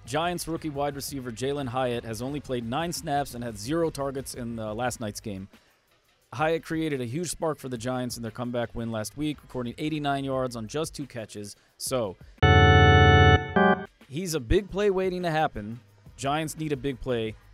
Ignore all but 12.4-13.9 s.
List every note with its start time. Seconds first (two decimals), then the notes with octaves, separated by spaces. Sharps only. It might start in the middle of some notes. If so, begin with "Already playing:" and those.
12.43 E2 G2 C#3 A4 F#5
13.56 F#3 G#3 G4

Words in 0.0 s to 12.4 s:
Giants rookie wide receiver Jalin Hyatt has only played nine snaps and had zero targets in last night's game. Hyatt created a huge spark for the Giants in their comeback win last week, recording 89 yards on just two catches. So